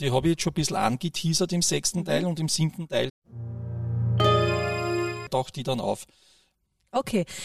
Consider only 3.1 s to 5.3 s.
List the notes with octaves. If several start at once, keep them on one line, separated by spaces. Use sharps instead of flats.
F2 A#2 G3
F4 G#4 D5 D#5 D#7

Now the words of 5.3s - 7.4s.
taucht die dann auf. Okay.